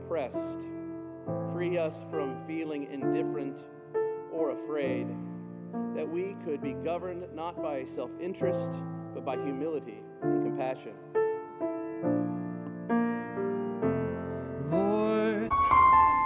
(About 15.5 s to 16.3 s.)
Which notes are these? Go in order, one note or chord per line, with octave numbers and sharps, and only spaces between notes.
C#6
C6
A5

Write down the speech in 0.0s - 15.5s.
pressed. Free us from feeling indifferent or afraid, that we could be governed not by self interest, but by humility and compassion. Lord,